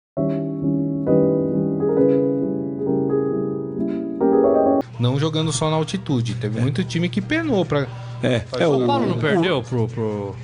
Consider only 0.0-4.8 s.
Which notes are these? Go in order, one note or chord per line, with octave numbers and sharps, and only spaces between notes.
D#3 G3 C#4 E4 C#5 E5
D#3 G3 C#4 E4
D#3 G3 C#4 E4 B4 D#5
D#3 G3 C#4 E4
G#4
A#4
C#3 G3 C#4 E4 G#4 B4
C#3 G3 C#4 E4
G#4
C#3 G3 C#4 E4 G4 A#4
G#4
C#3 G3 C#4 E4
G3 A#3 C#4 E4
G3 A#3 C#4 E4 G4 A#4
G#4 B4
C#5 E5
D#5 G5
C#4 E4 C#5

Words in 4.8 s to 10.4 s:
não jogando só na altitude. Teve muito time que penou pra. É, é O o, Paulo não perdeu pro. pro...